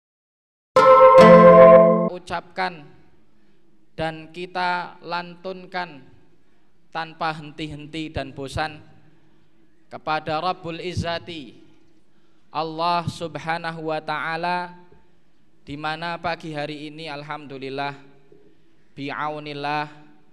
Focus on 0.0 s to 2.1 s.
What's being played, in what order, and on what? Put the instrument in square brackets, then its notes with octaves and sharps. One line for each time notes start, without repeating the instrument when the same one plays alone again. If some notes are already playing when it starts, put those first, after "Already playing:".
[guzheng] A4 A#4 [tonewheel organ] C5
[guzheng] F3 A3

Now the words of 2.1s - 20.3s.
ucapkan dan kita lantunkan tanpa henti-henti dan bosan kepada Rabbul Izzati Allah Subhanahu wa taala di mana pagi hari ini alhamdulillah bi'aunillah